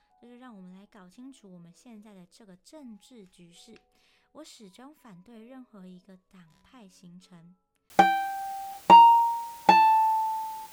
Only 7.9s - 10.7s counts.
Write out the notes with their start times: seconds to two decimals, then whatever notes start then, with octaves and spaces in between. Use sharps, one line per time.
7.99 G5
8.90 A#5
9.69 A5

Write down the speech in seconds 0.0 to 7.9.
就是让我们来搞清楚我们现在的这个政治局势。我始终反对任何一个党派形成。